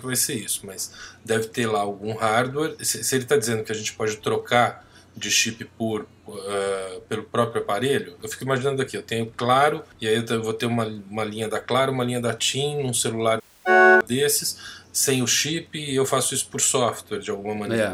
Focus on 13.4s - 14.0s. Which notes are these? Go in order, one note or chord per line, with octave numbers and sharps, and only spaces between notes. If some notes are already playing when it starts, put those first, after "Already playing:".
A3 F#4 C#5 F#5